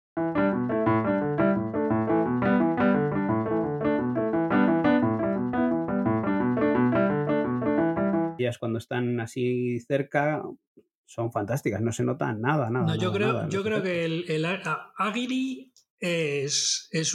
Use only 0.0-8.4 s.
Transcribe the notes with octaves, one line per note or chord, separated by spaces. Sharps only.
E3
G3 D4
B2
A3 E4
A2
G3 D4
D3
G3 E4
A2
A3 D4
A2
E3 A3
B2
G3 B3
E3
G3 B3
D3
G3 D4
A2
E3 A3
D3
A3 D4
B2
A3 E4
E3
G3 B3 D4
E3
B3 D4
A2
G3 E4
B2
B3 E4
E3
G3 B3
A2
G3 D4
B2
A3 D4
B2
G3 E4
D3
A3 D4
B2
A3 D4
E3
G3 E4
E3